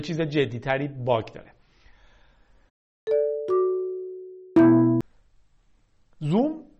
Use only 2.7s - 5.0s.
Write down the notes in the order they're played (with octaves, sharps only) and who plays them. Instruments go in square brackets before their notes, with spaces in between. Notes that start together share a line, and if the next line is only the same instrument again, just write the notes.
[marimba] A4 D5
F#4 D6
[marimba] B2 B3 G6 [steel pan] E4